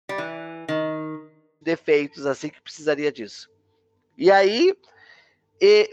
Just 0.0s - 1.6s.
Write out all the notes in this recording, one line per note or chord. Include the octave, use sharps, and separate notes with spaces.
G3
E3
D#3